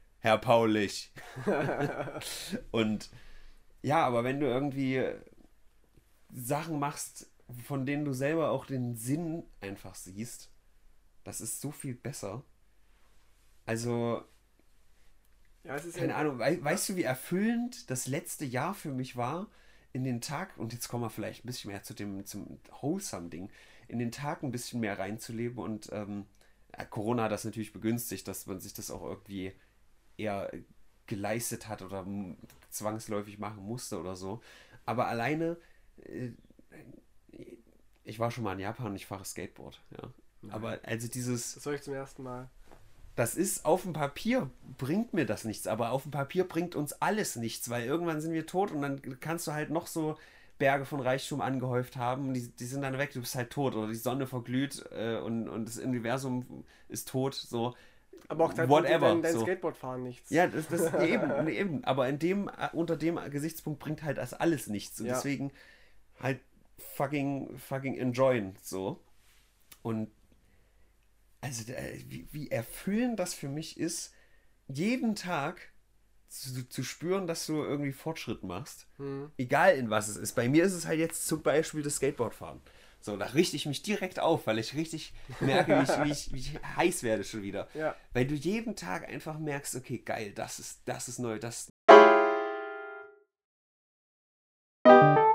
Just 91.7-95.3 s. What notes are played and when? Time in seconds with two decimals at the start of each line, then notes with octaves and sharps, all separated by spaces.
91.88 E4 F4 G4 G#4 C#5 B5
94.85 B3 G4 D#5
95.01 D3
95.16 A4